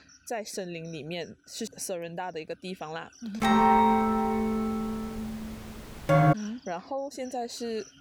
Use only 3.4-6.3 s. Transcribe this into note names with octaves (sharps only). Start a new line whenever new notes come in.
A3 G4 C5 G5 A#5
D3 D#3 C#5 F5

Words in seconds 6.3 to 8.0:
然后现在是